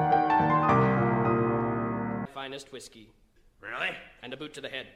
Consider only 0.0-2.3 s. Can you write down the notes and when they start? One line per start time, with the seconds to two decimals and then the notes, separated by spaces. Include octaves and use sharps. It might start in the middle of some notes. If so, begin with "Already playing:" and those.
Already playing: D#2 D#3 D5 F#5 G5
0.11 D#3 G5
0.30 A5
0.40 D#2
0.50 C6
0.63 D#6
0.68 C2 D6
0.97 A#2
1.25 A#2 D#6